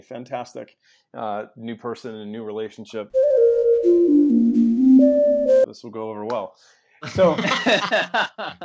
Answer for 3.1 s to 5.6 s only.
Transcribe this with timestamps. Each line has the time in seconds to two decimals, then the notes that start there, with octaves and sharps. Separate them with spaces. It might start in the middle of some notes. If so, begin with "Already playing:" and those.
3.14 C5
3.23 D5
3.31 C5
3.37 A#4
3.84 F4
4.08 D4
4.30 A#3
4.54 A#3
4.78 C4
5.00 D5
5.47 C5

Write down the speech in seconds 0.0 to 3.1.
Fantastic. Uh, new person and new relationship.